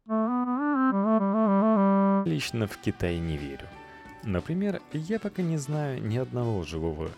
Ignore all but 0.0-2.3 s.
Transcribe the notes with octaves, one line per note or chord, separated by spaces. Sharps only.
A3
B3
B3
D4
C4
G3
A3
G3
A3
G3
A3
G3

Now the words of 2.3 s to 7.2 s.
лично в Китай не верю– Например, я пока не знаю ни одного живого